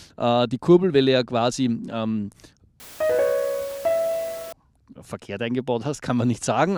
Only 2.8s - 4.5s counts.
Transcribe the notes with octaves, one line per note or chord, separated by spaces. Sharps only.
D#5
B4
C#5
E5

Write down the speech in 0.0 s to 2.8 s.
äh, die Kurbelwelle ja quasi ähm,